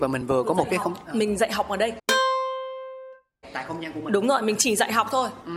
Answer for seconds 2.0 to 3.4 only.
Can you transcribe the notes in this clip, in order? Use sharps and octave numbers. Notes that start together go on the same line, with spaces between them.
C5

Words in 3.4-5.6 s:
Tại không gian của mình. Đúng rồi mình chỉ dạy học thôi.